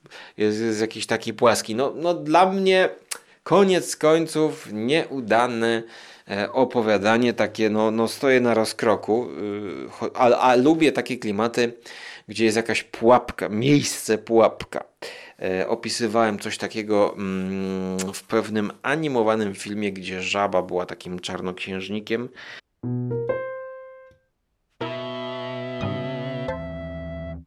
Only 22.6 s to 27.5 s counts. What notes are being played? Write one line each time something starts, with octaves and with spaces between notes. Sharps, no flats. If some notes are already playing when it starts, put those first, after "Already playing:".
B2
A#4
C5
B2 E4 A#4 E5
G#2 C#3 G3 D#6
D#2 E3 C4 C5 A5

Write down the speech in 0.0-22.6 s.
jest, jest jakiś taki płaski. No, no dla mnie koniec końców nieudany E, opowiadanie takie, no, no stoję na rozkroku, y, a, a lubię takie klimaty, gdzie jest jakaś pułapka, miejsce pułapka. E, opisywałem coś takiego mm, w pewnym animowanym filmie, gdzie żaba była takim czarnoksiężnikiem.